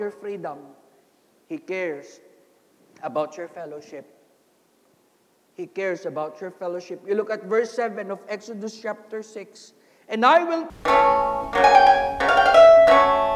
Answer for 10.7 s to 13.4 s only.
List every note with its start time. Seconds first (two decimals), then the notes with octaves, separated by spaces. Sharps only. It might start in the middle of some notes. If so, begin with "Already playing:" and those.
10.85 E3 A3 C#4
11.53 C#3 F#3 A#3
11.64 G#5
11.75 G5
11.87 G#5
12.20 C#3 F#3
12.28 F5
12.37 G5
12.46 F5
12.54 E5
12.87 F#3 A3 C#4 E5